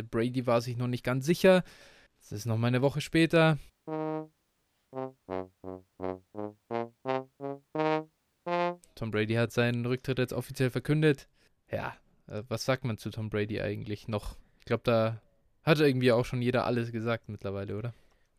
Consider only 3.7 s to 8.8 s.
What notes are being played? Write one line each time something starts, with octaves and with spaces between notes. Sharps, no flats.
D#3
C3
F#2
F#2
F#2
G#2
A#2
C3
C#3
D#3
F3